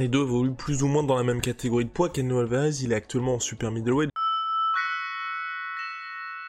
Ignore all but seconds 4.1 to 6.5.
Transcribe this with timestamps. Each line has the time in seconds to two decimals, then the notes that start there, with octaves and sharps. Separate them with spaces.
4.16 E6
4.74 C#6 E6 F#6 A#6 B6 C#7
5.77 A#6 E7